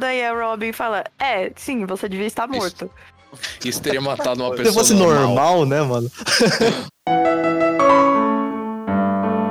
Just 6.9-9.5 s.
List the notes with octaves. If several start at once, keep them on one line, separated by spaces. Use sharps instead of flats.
E3 F#5
E5
E3 E5
E5
C#4 C#6
B5
C#6
A3
A3
G2
A3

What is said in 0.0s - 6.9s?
Aí a Robin fala: É, sim, você devia estar morto. Isso teria matado uma se pessoa. fosse normal, né, mano?